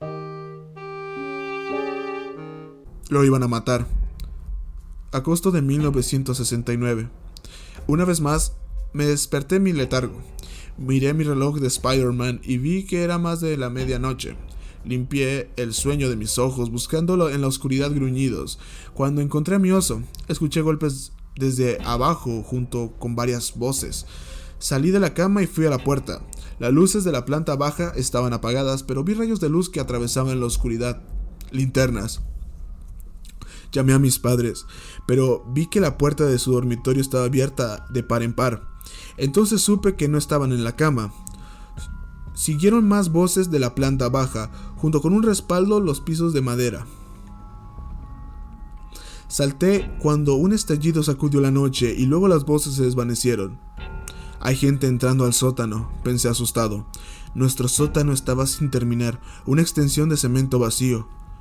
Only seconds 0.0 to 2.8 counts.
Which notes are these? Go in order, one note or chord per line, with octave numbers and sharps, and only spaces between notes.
D#3 G4 D#5
G4
C#4
C#4 G#4 D5
D#3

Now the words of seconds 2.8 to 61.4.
Lo iban a matar. Agosto de 1969. Una vez más, me desperté mi letargo. Miré mi reloj de Spider-Man y vi que era más de la medianoche. Limpié el sueño de mis ojos, buscándolo en la oscuridad gruñidos. Cuando encontré a mi oso, escuché golpes desde abajo junto con varias voces. Salí de la cama y fui a la puerta. Las luces de la planta baja estaban apagadas, pero vi rayos de luz que atravesaban la oscuridad. Linternas. Llamé a mis padres, pero vi que la puerta de su dormitorio estaba abierta de par en par. Entonces supe que no estaban en la cama. Siguieron más voces de la planta baja, junto con un respaldo los pisos de madera. Salté cuando un estallido sacudió la noche y luego las voces se desvanecieron. Hay gente entrando al sótano, pensé asustado. Nuestro sótano estaba sin terminar, una extensión de cemento vacío.